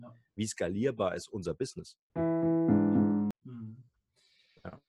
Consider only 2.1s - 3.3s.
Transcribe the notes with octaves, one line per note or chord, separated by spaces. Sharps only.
E3 E4
E3
G#2 D4
G#2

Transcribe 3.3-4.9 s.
Mhm. Ja.